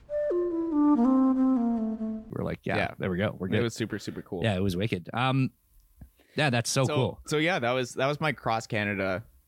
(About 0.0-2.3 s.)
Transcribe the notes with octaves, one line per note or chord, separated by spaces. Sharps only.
D5
F4
E4
D4
A#3
C4
C4
A#3
A3
A3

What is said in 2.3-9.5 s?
We're like, yeah, Yeah. there we go. We're good. It was super super cool. yeah, it was wicked. Um, yeah, that's so, so, cool. So yeah, that was that was my cross Canada